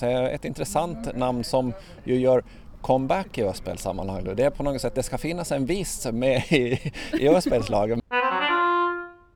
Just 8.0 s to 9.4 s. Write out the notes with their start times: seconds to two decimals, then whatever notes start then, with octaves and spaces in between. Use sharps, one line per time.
8.12 B3
8.22 C4
8.31 F#3
8.40 D4
8.49 F4